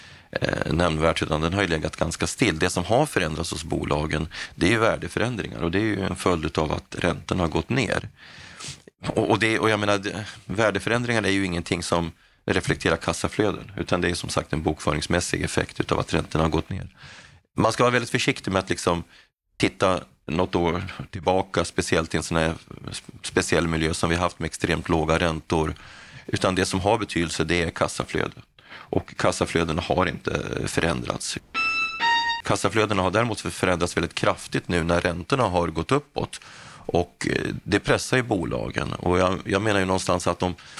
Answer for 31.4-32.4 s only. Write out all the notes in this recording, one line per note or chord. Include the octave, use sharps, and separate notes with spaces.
E6
A#5